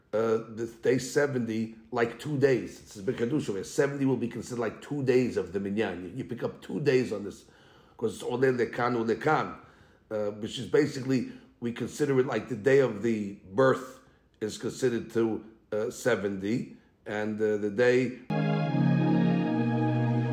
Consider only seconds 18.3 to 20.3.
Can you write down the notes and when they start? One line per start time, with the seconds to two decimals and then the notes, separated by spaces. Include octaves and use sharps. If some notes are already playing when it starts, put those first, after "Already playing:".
Already playing: D#3 G#3 C#4 F5 G#5
18.61 C#3 F3 A#3 D#4 G#5
18.99 A#5
19.39 B2 A#3 D#4 G#5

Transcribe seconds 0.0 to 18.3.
uh, the day 70 like two days. It's a big Kedusha. 70 will be considered like two days of the minyan. You pick up two days on this because it's ole lekan lekan, uh, which is basically we consider it like the day of the birth is considered to uh, seventy, and uh, the day